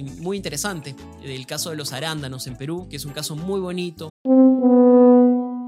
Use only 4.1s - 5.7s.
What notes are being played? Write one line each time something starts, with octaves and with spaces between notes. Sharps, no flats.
C4
B3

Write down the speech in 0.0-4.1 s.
muy interesante, del caso de los arándanos en Perú, que es un caso muy bonito,